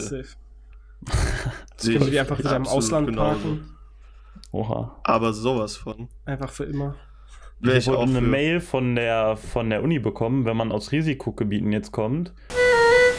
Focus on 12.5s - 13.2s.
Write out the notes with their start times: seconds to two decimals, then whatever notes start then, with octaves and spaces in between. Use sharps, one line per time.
12.54 B4
12.73 A#4
12.92 B4